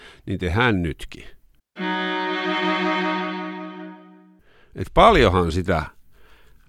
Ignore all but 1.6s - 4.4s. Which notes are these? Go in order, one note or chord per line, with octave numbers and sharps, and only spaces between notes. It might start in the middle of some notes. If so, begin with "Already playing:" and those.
F#3 D#4